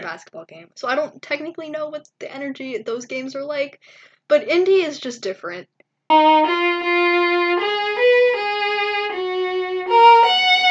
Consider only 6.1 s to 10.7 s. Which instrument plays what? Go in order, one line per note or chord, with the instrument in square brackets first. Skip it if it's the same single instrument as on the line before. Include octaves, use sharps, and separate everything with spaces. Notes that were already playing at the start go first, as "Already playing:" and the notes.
Already playing: [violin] D#4
F4
F4
G#4
B4
G#4
F#4
A#4
F#5